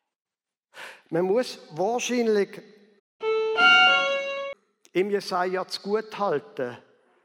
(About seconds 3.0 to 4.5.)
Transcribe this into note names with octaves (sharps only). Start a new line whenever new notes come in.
A4
F#5 F6
C#5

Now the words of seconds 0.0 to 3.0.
Man muss wahrscheinlich